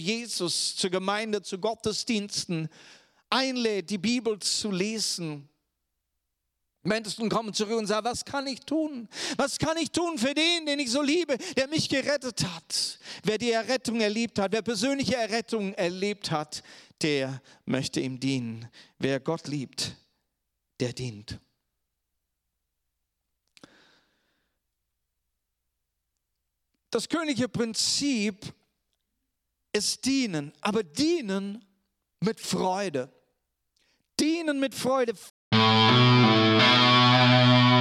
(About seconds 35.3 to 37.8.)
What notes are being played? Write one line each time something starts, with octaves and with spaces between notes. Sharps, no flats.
A2
B2
A2
B2